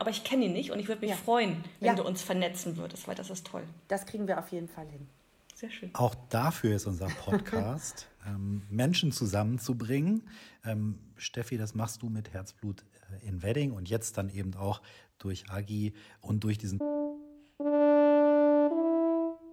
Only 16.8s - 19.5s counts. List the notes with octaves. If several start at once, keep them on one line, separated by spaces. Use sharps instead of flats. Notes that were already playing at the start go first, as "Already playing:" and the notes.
Already playing: D4
D4
E4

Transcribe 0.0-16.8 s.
aber ich kenne ihn nicht und ich würde mich ja. freuen, wenn ja. du uns vernetzen würdest, weil das ist toll. Das kriegen wir auf jeden Fall hin. Sehr schön. Auch dafür ist unser Podcast ähm, Menschen zusammenzubringen. Ähm, Steffi, das machst du mit Herzblut äh, in Wedding und jetzt dann eben auch durch Agi und durch diesen